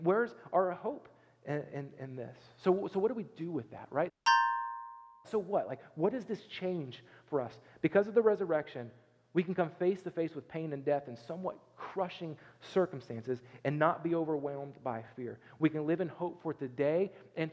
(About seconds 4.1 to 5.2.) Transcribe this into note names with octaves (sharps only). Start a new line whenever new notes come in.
A#5 C6 G6 A6